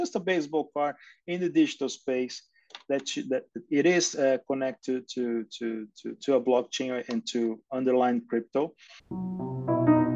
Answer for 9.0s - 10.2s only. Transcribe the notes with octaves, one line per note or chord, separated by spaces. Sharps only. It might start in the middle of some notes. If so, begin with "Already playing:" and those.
F#3
C3
B2 E4
D#4
B2